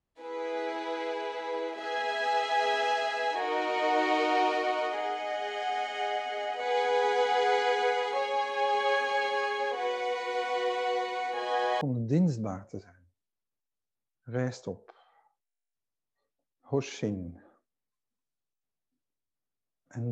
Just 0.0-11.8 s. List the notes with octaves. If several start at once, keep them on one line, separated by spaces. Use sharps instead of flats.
E4 G#4 B4
G#4 B4 E5 G#5
D#4 F#4 A#4 D#5 F#5
G#4 D#5 F#5
G#4 B4 F#5
G#4 C#5 G#5
F#4 B4 F#5
F#4 B4 D#5 G#5